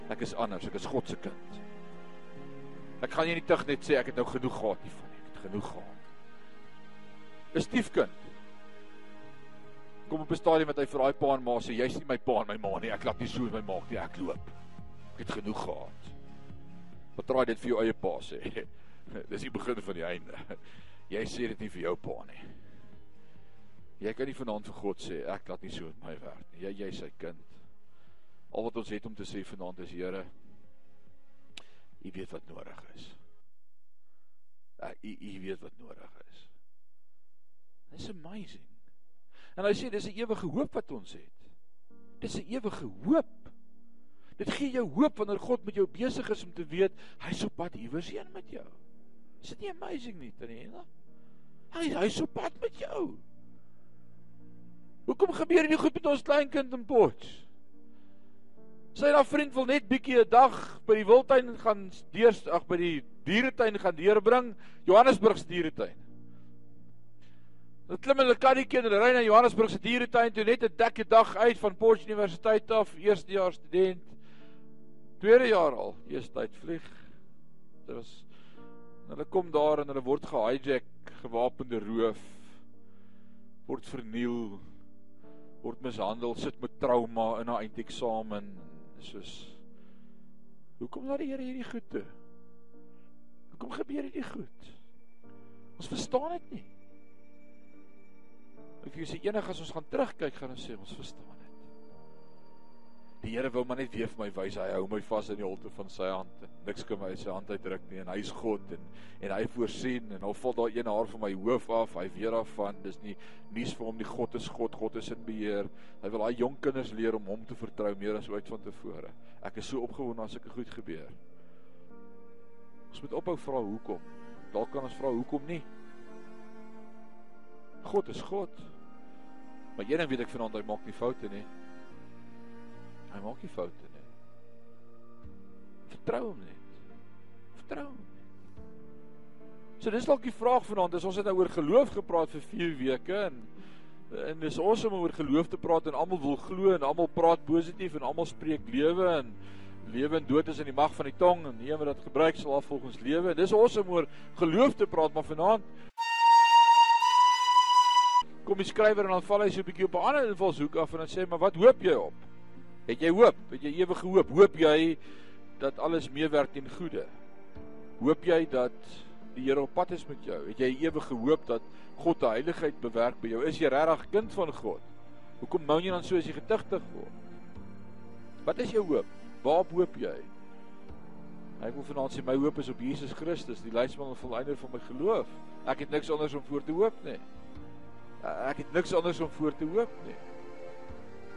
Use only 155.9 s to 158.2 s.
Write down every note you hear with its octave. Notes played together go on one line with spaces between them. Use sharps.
A#5
B5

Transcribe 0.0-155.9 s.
Ek is anders. Ek is God se kind." Ek gaan nie net tug net sê ek het nou genoeg gehad hiervan nie. Ek het genoeg gehad. 'n Stiefkind kom op 'n stadium wat hy vir daai pa en ma sê jy's nie my pa en my ma nie. Ek laat nie so met my maak nie. Ek loop. Ek het genoeg gehad. Wat raai dit vir jou eie pa sê? Dis die begin van die einde. Jy sê dit nie vir jou pa nie. Jy kan nie vanaand vir God sê ek laat nie so met my werk nie. Jy jy's sy kind. Al wat ons het om te sê vanaand is Here, U weet wat nodig is. U U weet wat nodig is. It's amazing. En hy sê dis 'n ewige hoop wat ons het. Dis 'n ewige hoop. Dit gee jou hoop wanneer God met jou besig is om te weet hy's op pad iewers heen met jou. Is dit nie amazing nie, Tanya? Hy hy's op pad met jou. Hoekom gebeur hierdie goed met ons kleinkind in Potch? Sy en haar vriend wil net bietjie 'n dag by die wildtuin gaan deur ag by die dieretuin gaan deurbring, Johannesburg se dieretuin. Hulle klim in hulle karretjie en hulle ry na Johannesburg se dieretuin toe net 'n dikke dag uit van Potch Universiteit af, eerstejaars student. Tweede jaar al, eers tyd vlieg. Dit was hulle kom daar en hulle word gehijack, gewapende roof word verniel word mishandel, sit met trauma in haar eindeksamen soos Hoekom laat die Here hierdie goed toe? Hoekom gebeur hierdie goed? Ons verstaan dit nie. Ek sê enig as ons gaan terugkyk gaan ons sê ons verstaan dit. Die Here wou maar net weer vir my wys hy hou my vas in die holte van sy hand. Niks kan my uit sy hand uitruk nie en hy's God en en hy voorsien en al val daar een haar van my hoof af, hy weer af van. Dis nie nuus vir hom die God is God, God is in beheer. Hy wil daai jong kinders leer om hom te vertrou meer as ooit van tevore. Ek is so opgewonde as sulke goed gebeur. Ons moet ophou vra hoekom. Dalk kan ons vra hoekom nie. God is God. Maar een ding weet ek vanaand hy maak nie foute nie. Hy maak nie foute nie. Vertrou hom net. Vertrou hom. So dis dalk die vraag vanaand. Ons het nou oor geloof gepraat vir 4 weke en en dis awesome om oor geloof te praat en almal wil glo en almal praat positief en almal spreek lewe en lewe en dood is in die mag van die tong en nie wat dit gebruik sal volgens lewe. En dis awesome om oor geloof te praat, maar vanaand